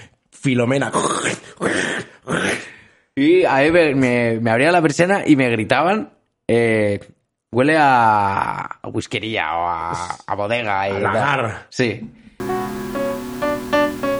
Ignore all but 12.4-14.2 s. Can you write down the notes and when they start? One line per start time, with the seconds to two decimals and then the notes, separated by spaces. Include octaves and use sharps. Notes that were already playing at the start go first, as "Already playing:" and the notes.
Already playing: C#2 B2
12.49 F#4
12.95 C#4
13.42 D4
13.73 D4
14.03 C#4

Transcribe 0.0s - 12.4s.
Filomena. Y a mí me, me, abría la persiana y me gritaban. eh, huele a, a whiskería o a, a bodega. y A lagar. Sí.